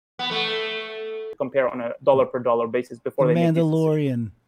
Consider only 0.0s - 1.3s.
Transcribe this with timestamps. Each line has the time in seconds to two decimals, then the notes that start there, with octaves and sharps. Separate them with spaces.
0.19 B3
0.31 A3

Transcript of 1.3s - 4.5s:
compare on a dollar per dollar basis before The they. Mandalorian,